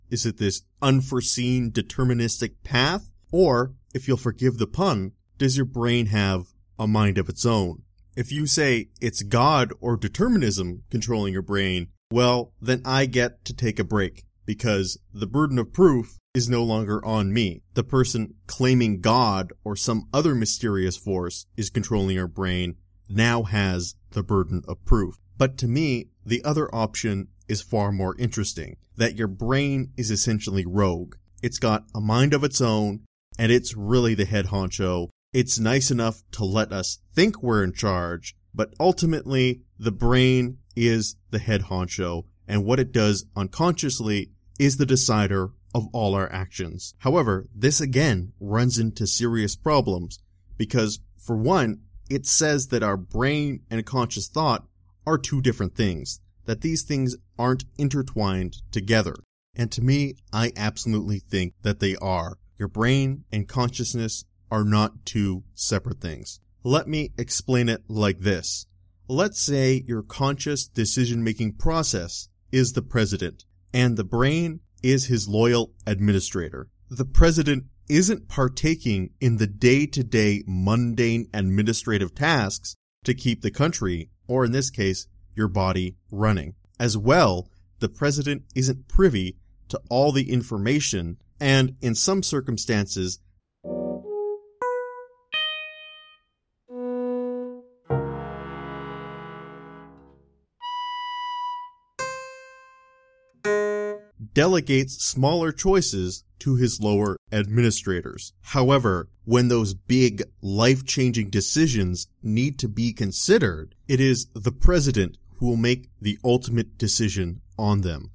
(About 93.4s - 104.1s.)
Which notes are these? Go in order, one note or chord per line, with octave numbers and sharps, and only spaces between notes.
E2 F#3 B3 D5
G#4
B4
D#5
B3
C#2 E3 G#3 A#4
B5
C5
G#3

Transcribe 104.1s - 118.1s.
delegates smaller choices to his lower administrators. However, when those big life-changing decisions need to be considered, it is the president who will make the ultimate decision on them.